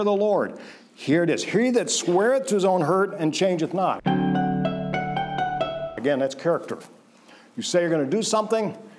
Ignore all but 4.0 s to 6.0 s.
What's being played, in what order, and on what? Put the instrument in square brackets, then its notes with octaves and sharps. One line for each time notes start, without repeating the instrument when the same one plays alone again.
[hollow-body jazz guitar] D3 F#3 C4 G5
F#5
E5
F#5
G5
F#5
E5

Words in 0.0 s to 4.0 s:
the Lord. Here it is. He that sweareth to his own hurt and changeth not.